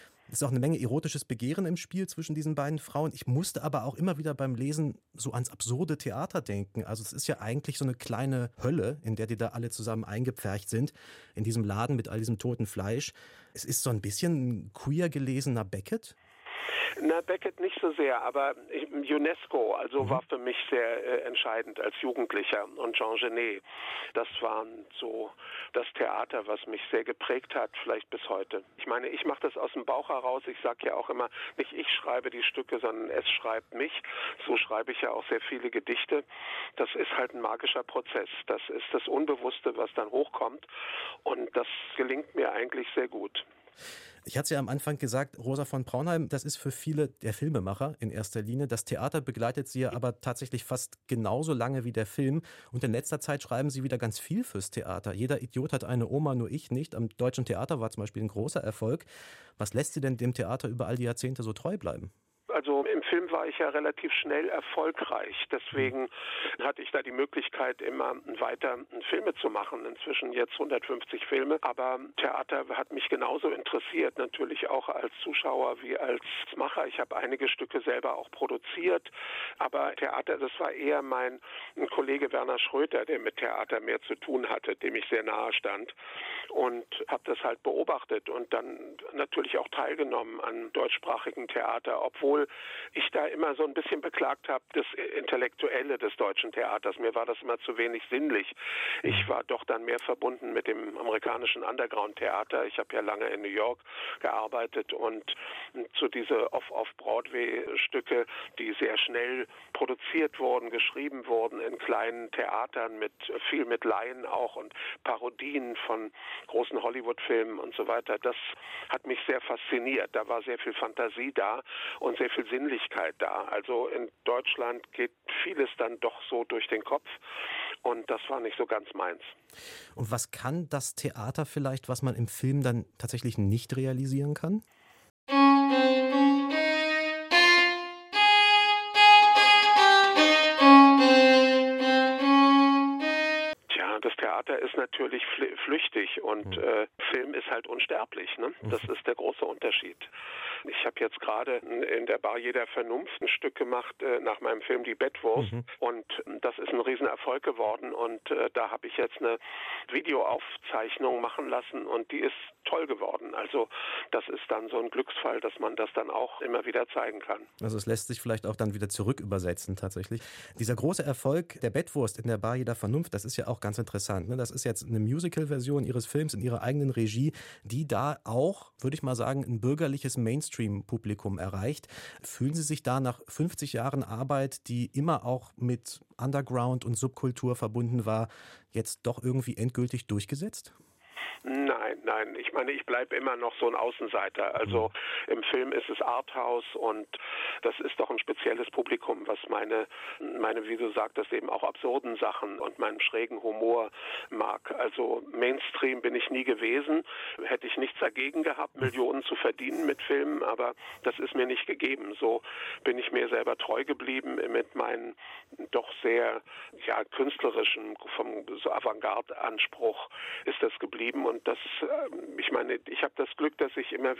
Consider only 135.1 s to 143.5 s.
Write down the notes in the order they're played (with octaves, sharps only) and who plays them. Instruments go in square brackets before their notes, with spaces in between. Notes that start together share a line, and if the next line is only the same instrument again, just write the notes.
[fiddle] C#4
C4
C#4
D#4
F4
G#4
G#4
G#4
G4
D#4
C#4
C4
C4
C#4
D#4